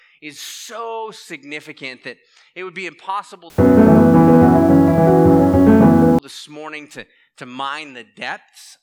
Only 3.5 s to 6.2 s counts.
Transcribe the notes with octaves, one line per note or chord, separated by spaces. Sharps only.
F#2 B3
A3
E3
B3
E3 B3
B3
F#2 F#4
E4
E3 C#4
E4
E3
F#4
F#2
C#4
F#2 C#4
A3
E3 B3
B3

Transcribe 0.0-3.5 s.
is so significant that it would be impossible